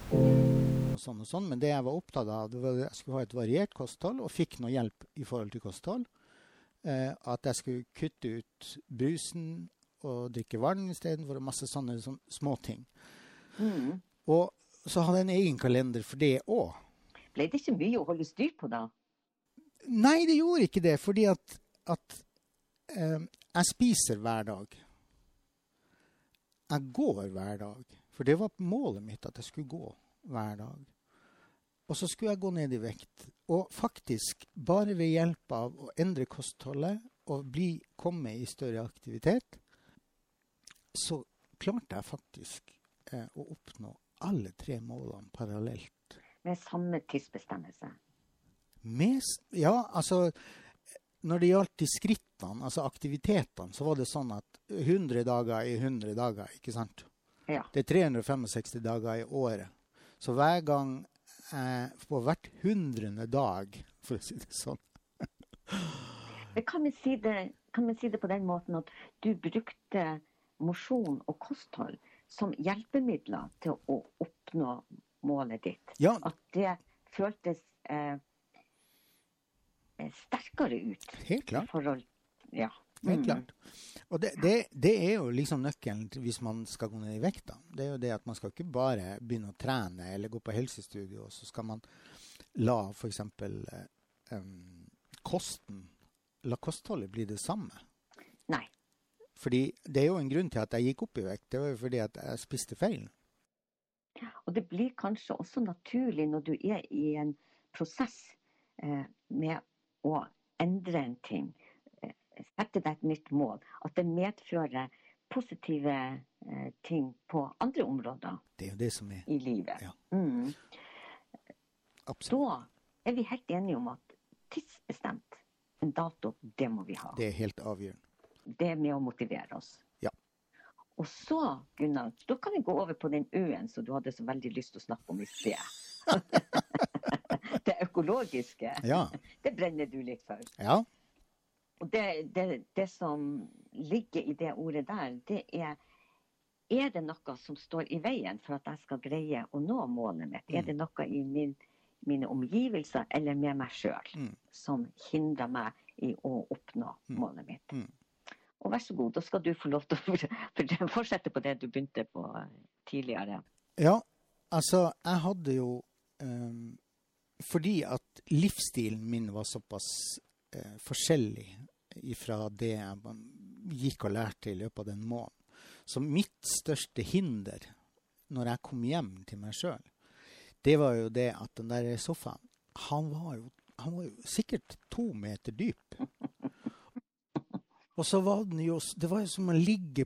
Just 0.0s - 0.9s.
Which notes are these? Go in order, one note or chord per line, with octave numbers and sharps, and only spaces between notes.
C3 E3 A3 C4